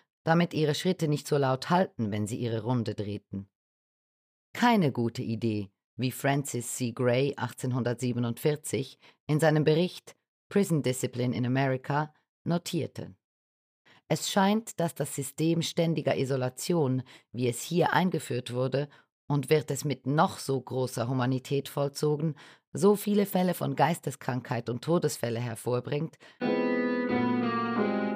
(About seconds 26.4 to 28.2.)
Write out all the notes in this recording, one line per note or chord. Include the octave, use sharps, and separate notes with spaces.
E3 G#3 B3 C4 F4
A#2 F#3 A3 B3 C#4 F#4
A#3
B2 G3 G#3 C4 F4 G#4